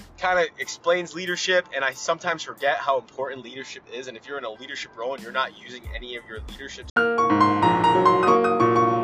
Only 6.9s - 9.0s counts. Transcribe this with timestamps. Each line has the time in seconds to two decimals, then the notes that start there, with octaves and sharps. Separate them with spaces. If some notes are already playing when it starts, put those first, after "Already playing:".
6.96 A#3 F6
7.18 C#6
7.30 G#2
7.41 C6
7.62 A#1 A#5
7.84 A#5
7.95 F#3
8.06 C6
8.23 D#6
8.27 A#3 C#6
8.44 D#6
8.60 A#2 C#6
8.76 C#6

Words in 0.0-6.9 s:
kind of explains leadership, and I sometimes forget how important leadership is. And if you're in a leadership role and you're not using any of your leadership